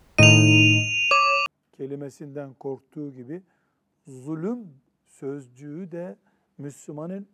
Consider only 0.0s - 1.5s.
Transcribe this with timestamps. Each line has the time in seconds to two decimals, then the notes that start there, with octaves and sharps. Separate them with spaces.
0.18 A2 D#3 D#4 D#7 F7
1.11 C#5 D6